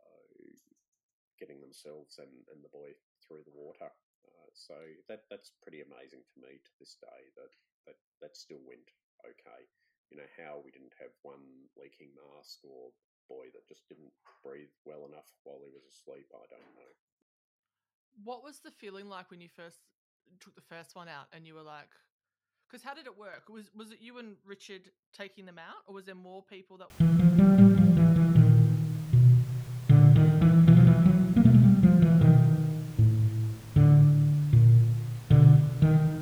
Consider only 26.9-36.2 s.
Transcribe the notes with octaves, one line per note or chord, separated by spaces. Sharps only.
E3
F3
G3
A2 G3
F3
E3
E3
A#2 D#3
B2
A#2 D3
D#3
E3
B2 E3
F3
E3
F#3
A#3
B2 A3
G#3
G3
F3
E3
B2 D#3
A2
A2 D3
A#2
B2 D3
D#3